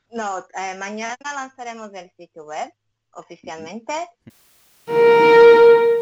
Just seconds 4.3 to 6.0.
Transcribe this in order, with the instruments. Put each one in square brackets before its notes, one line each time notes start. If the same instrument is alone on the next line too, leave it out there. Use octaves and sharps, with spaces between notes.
[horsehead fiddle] A#4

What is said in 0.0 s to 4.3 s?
No, eh, mañana lanzaremos el sitio web oficialmente.